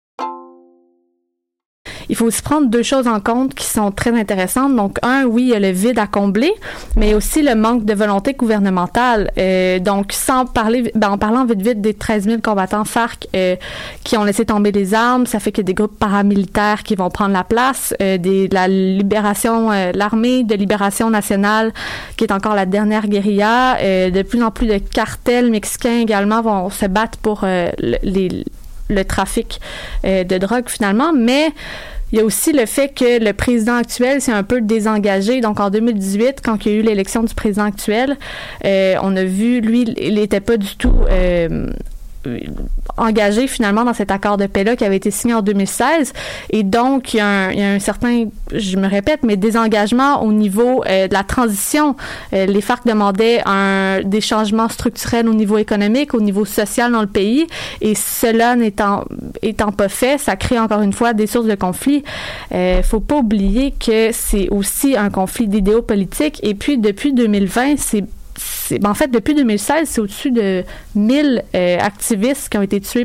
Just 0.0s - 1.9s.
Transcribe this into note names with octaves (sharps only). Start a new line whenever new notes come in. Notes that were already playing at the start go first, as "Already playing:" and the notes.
C4 F4 A5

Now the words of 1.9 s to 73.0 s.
il faut aussi prendre deux choses en compte qui sont très intéressantes. Donc, un, oui, il y a le vide à combler, mais aussi le manque de volonté gouvernementale. Euh, donc, sans parler, ben, en parlant vite vite des 13 000 combattants FARC euh, qui ont laissé tomber les armes, ça fait qu'il y a des groupes paramilitaires qui vont prendre la place, euh, la libération, l'armée de libération nationale qui est encore la dernière guérilla. De plus en plus de cartels mexicains également vont se battre pour le, les, le trafic euh, de drogue finalement, mais il y a aussi le fait que le président actuel s'est un peu désengagé. Donc en 2018, quand il y a eu l'élection du président actuel, euh, on a vu, lui, il n'était pas du tout euh, engagé finalement dans cet accord de paix-là qui avait été signé en 2016. Et donc, il y, a un, certain, je me répète, mais désengagement au niveau euh, de la transition. Euh, les FARC demandaient un, des changements structurels au niveau économique, au niveau social dans le pays. Et cela n'étant étant pas fait, ça crée encore une fois des sources de conflit. Euh, faut pas oublier que c'est aussi un conflit d'idéaux politiques. Et puis, depuis 2020, c'est c'est- ben, en fait, depuis 2016, c'est au-dessus de 1000 euh, activistes qui ont été tués